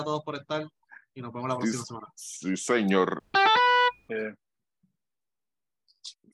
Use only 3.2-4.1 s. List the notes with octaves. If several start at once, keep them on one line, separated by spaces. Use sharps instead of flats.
G4
A4
B4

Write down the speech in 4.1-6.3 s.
Eh,